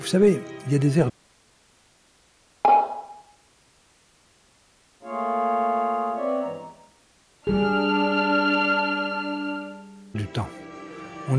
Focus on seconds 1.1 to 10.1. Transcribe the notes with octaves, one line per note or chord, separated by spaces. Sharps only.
G#5
A3 A#3 F4 G#4 C#5 F5
B3 C4 C#5 D5 E5
G2 E3 G#3 A#5
G3 D4 G#4 F6